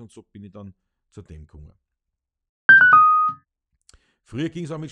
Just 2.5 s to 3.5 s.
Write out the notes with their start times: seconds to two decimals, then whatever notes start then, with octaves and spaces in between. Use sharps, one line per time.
2.69 G6
2.81 F#6
2.93 D#6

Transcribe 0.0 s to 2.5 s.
und so bin ich dann zu dem gekommen.